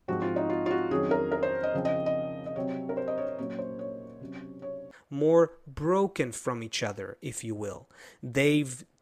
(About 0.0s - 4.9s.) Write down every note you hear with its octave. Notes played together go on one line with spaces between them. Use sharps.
G#2 F3 C4 F#4
F4
D#4
F4
F4
F#4
F2 D#3 F#3 C#4 G#4
A#4
A#4
C5
D#5
C#3 F3 C4
D#5
D#5
D#5
C3 F#3 C4 C#5
A#4
C5
D#5
C#5
C#5
A#2 F#3 A#3 C#4 C#5
C5
C#5
C3 F#3 C#4
C#5